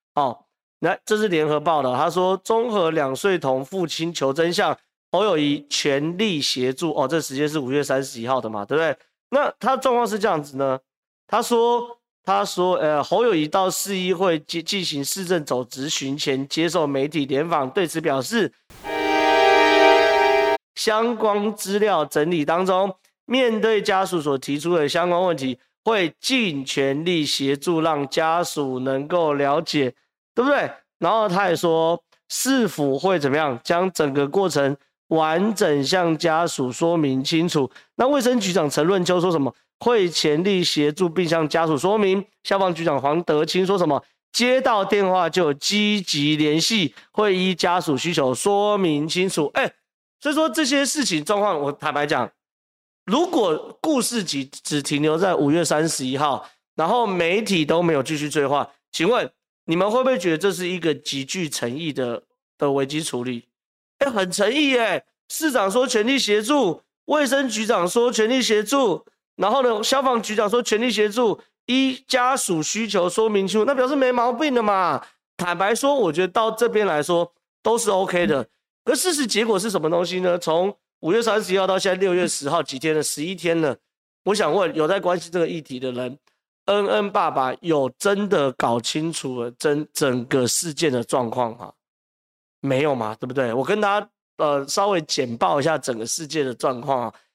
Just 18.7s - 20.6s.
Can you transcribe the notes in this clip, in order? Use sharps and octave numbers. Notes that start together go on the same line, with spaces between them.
D#4 G4 G#4 A#4 E5 G5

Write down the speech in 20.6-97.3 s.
相关资料整理当中，面对家属所提出的相关问题。会尽全力协助，让家属能够了解，对不对？然后他也说，市府会怎么样将整个过程完整向家属说明清楚。那卫生局长陈润秋说什么？会全力协助并向家属说明。消防局长黄德清说什么？接到电话就积极联系，会依家属需求说明清楚。哎，所以说这些事情状况，我坦白讲。如果故事只只停留在五月三十一号，然后媒体都没有继续追话，请问你们会不会觉得这是一个极具诚意的的危机处理？哎，很诚意哎！市长说全力协助，卫生局长说全力协助，然后呢，消防局长说全力协助，一家属需求说明清楚，那表示没毛病的嘛。坦白说，我觉得到这边来说都是 OK 的。可事实结果是什么东西呢？从五月三十一号到现在六月十号几天了，十一天了。我想问有在关心这个议题的人，恩恩爸爸有真的搞清楚了整整个事件的状况吗？没有嘛，对不对？我跟大家呃稍微简报一下整个事件的状况啊。